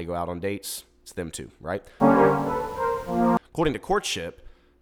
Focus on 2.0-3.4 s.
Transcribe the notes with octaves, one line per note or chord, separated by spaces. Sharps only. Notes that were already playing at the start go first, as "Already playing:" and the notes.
Already playing: D3 G3 A#3 C#4
A#4 C5
A4 B4
A#4 C5
F3 A#3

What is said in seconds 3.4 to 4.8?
According to courtship,